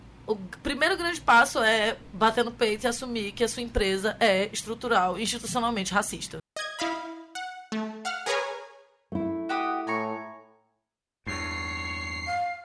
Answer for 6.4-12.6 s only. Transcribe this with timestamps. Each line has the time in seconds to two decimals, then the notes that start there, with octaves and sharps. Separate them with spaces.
6.56 D#5 G#6
6.79 E4 D#5 F5 B5
7.35 F#5
7.72 A3
8.05 F5 F#5 F6
8.26 G#4 A#4 B4 C#5 G#5 A#5
9.12 A3 E4
9.49 F#4 G4 D#6
9.87 A2 G#5 A#5 C#6
11.27 E2 G2 C#5 C7
12.27 F5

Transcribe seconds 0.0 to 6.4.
o primeiro grande passo é bater no peito e assumir que a sua empresa é estrutural, institucionalmente racista.